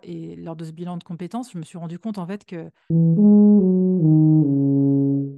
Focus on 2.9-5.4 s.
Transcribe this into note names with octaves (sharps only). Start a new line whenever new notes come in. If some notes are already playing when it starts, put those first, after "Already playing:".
Already playing: E3
G#3
F#3
D#3
C#3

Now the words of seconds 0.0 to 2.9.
Et lors de ce bilan de compétences, je me suis rendu compte en fait que